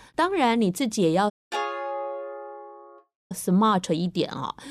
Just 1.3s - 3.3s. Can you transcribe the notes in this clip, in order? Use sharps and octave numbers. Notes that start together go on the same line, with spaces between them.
F4 G#4 C#5